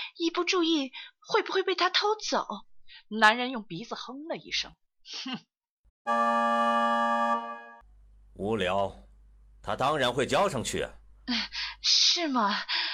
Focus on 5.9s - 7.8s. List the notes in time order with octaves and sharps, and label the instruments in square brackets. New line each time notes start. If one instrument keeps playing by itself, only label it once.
[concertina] A#3 D5 G#5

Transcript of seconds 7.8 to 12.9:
无聊。他当然会交上去。是吗？